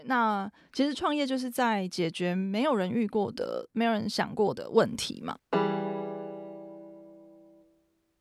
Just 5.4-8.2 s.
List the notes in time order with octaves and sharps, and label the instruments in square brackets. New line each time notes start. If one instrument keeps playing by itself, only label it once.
[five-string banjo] E3 G3 G#4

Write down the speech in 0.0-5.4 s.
那其实创业就是在解决没有人遇过的、没有人想过的问题嘛。